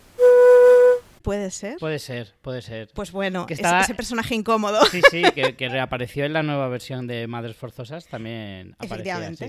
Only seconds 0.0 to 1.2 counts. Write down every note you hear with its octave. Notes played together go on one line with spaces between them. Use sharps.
B4